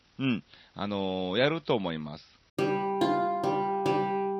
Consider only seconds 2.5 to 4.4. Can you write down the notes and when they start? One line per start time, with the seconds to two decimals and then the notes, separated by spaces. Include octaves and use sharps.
2.59 G3
3.01 F4
3.43 G3
3.86 G3